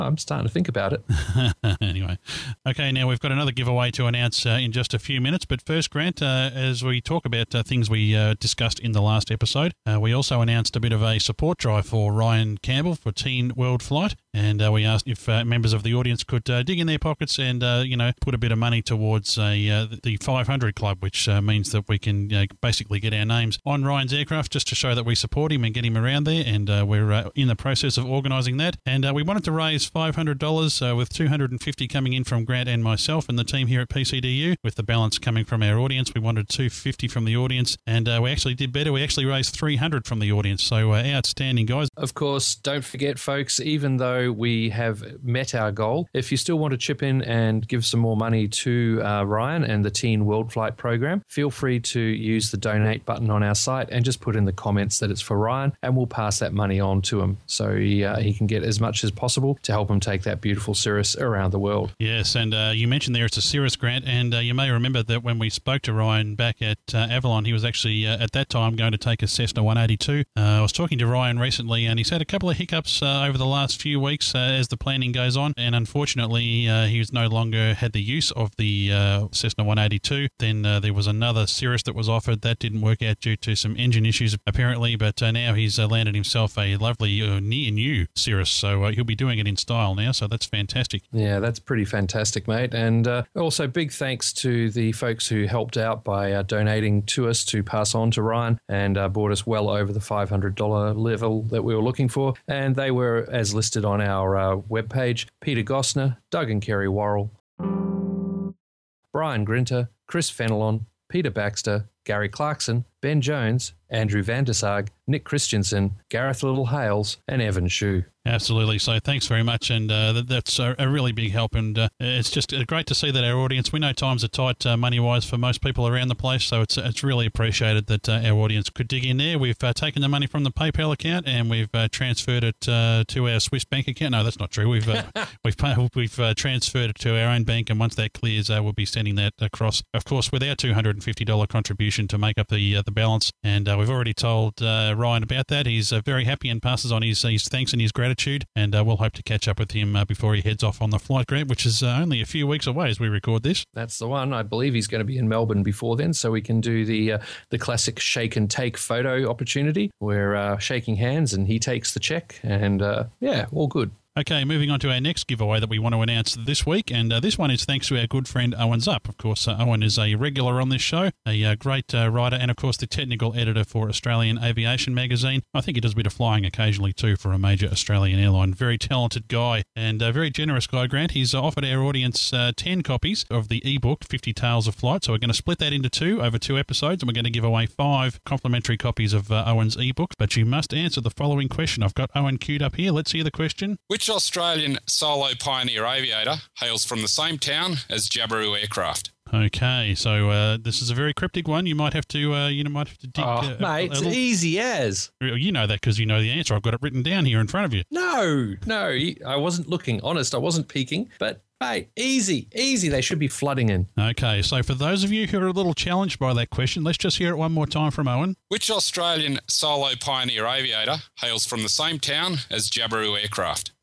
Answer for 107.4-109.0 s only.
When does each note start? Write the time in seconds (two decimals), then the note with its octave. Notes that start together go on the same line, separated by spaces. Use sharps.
107.59 F2 G3